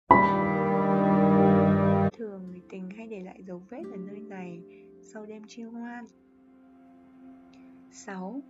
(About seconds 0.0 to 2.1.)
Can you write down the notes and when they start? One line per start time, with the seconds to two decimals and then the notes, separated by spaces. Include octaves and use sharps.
0.11 G2 D#3 G3 B5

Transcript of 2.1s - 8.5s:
thường người tình hay để lại dấu vết ở nơi này sau đêm chia hoan. 6.